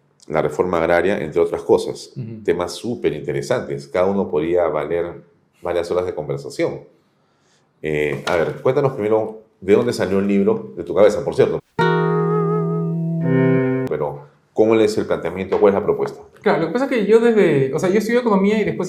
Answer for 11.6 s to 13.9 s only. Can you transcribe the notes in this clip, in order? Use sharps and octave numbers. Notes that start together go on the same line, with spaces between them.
E3 F#4 G#4 A#4
C3 B4